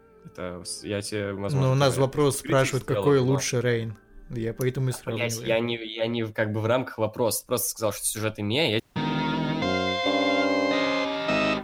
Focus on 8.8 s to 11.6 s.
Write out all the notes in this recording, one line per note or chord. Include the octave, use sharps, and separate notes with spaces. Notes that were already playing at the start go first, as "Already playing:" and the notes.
E1 D#3
F#2 C5 F5
G2 C#4
G4 D#5
G#1 D#4 E5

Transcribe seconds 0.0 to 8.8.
Это, я тебе, возможно... Ну, у нас вопрос спрашивают, какой лучше Рейн. Я поэтому и Блядь, сравниваю. я не, я не как бы в рамках вопроса, просто сказал, что сюжеты ме, я